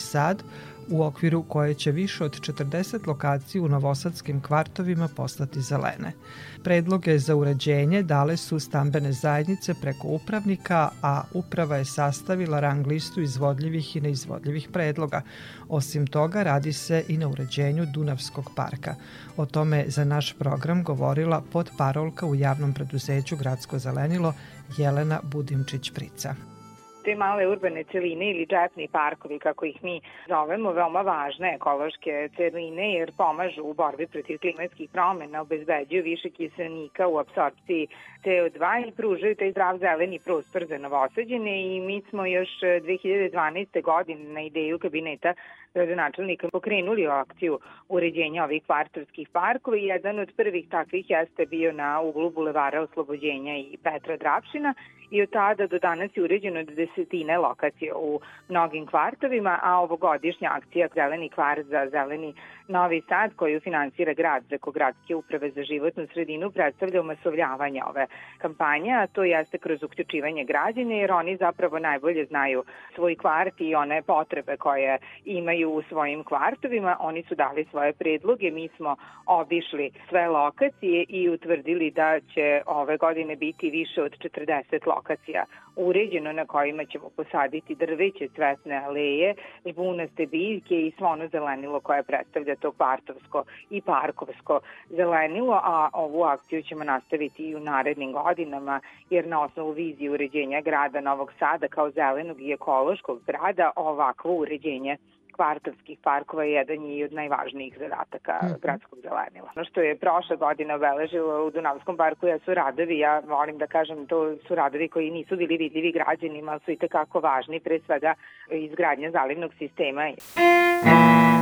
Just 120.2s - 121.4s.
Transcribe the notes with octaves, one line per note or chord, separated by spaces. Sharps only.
F4
A#2 E3